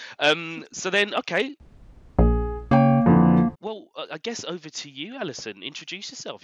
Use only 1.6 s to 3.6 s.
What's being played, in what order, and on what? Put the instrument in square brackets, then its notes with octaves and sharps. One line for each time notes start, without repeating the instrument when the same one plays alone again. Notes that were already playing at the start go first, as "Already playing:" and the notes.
[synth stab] A#1 [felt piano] G#4
[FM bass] C#3 [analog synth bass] A#3 [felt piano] C#5 G5
[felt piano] F2 D3 E3 [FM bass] F3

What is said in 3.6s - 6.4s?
Well, I guess over to you, Alison. Introduce yourself.